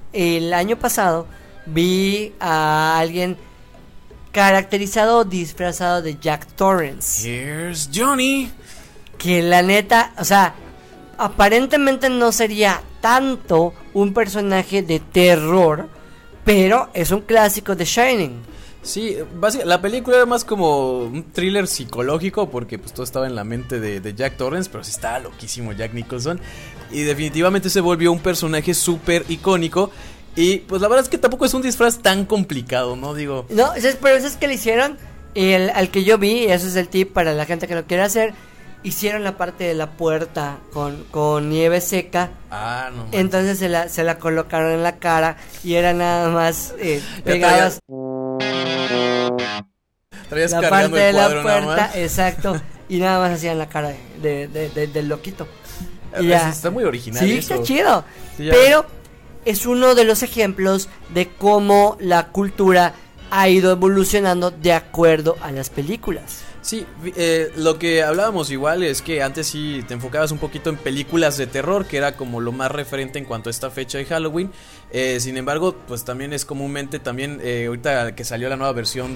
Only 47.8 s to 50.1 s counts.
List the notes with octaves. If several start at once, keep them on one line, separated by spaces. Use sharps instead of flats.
C3
G#3
F3
E3
F3
G#3
B2 F3
G#2